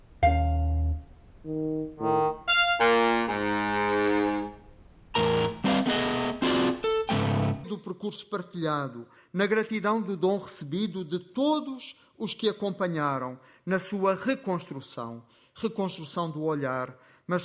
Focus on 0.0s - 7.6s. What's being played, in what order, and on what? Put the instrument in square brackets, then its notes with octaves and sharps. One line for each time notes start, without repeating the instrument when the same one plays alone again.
[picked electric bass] D#2 C#4 [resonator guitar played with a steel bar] F5
[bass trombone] D#3
[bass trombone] A2 [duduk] D#3
[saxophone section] F5
A#2
G#2
[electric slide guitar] E2 A2 A#4 A#5
G3 C4 D4 B4 D5 F5
A3 B3 G#4 D#5
C4 F4 F#4 G#4 D5
A4
G#2 C#3 G#3 A3 B3 G5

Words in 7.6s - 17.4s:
do percurso partilhado, na gratidão do dom recebido de todos os que acompanharam na sua reconstrução, reconstrução do olhar, mas